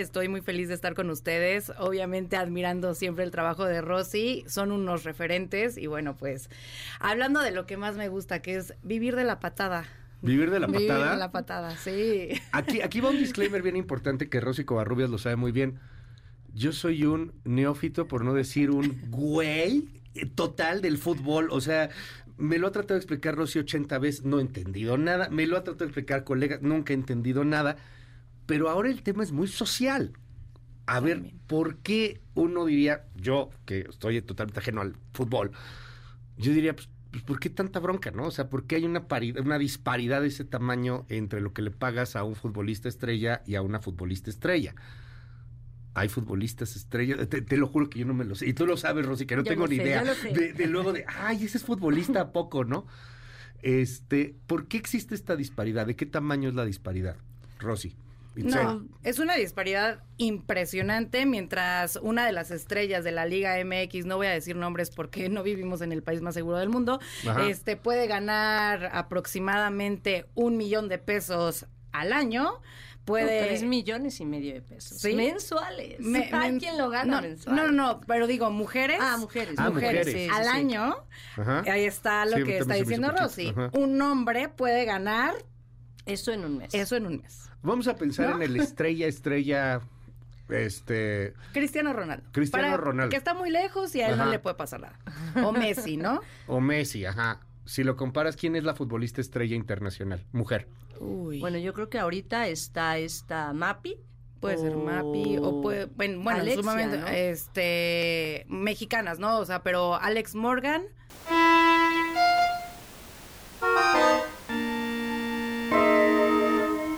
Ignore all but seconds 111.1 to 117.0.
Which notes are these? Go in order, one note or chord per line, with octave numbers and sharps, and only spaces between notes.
E4
F5
F#4 A#4
F4 G5 A#5 D#6
B3 D#4 C5 A5 A#5 C6
A#3 D4 A5
D#4 G#4 E5 C6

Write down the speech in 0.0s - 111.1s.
Estoy muy feliz de estar con ustedes. Obviamente admirando siempre el trabajo de Rosy. Son unos referentes. Y bueno, pues hablando de lo que más me gusta, que es vivir de la patada. ¿Vivir de la patada? Vivir de la patada, sí. Aquí, aquí va un disclaimer bien importante que Rosy Covarrubias lo sabe muy bien. Yo soy un neófito, por no decir un güey total del fútbol. O sea, me lo ha tratado de explicar Rosy 80 veces, no he entendido nada. Me lo ha tratado de explicar colega, nunca he entendido nada. Pero ahora el tema es muy social. A ver, ¿por qué uno diría, yo que estoy totalmente ajeno al fútbol, yo diría, pues, pues, ¿por qué tanta bronca, no? O sea, ¿por qué hay una, paridad, una disparidad de ese tamaño entre lo que le pagas a un futbolista estrella y a una futbolista estrella? Hay futbolistas estrellas, te, te, lo juro que yo no me lo sé. Y tú lo sabes, Rosy, que no yo tengo ni sé, idea. de, luego de, ay, ese es futbolista a poco, ¿no? Este, ¿por qué existe esta disparidad? ¿De qué tamaño es la disparidad, Rosy? No, es una disparidad impresionante mientras una de las estrellas de la Liga MX, no voy a decir nombres porque no vivimos en el país más seguro del mundo, Ajá. este puede ganar aproximadamente un millón de pesos al año. Puede... No, tres millones y medio de pesos. ¿Sí? Mensuales. Me, ¿Para quién lo gana no, mensual? No, no, pero digo, mujeres. Ah, mujeres. Ah, mujeres. mujeres sí, al sí, año. Ajá. Ahí está lo sí, que está diciendo Rosy. Un hombre puede ganar. Eso en un mes. Eso en un mes. Vamos a pensar ¿No? en el estrella, estrella, este... Cristiano Ronaldo. Cristiano Para, Ronaldo. Que está muy lejos y a él ajá. no le puede pasar nada. O Messi, ¿no? o Messi, ajá. Si lo comparas, ¿quién es la futbolista estrella internacional? Mujer. Uy. Bueno, yo creo que ahorita está esta Mapi. Puede o... ser Mapi o puede, bueno, bueno Alexia, en su momento, ¿no? este, mexicanas, ¿no? O sea, pero Alex Morgan.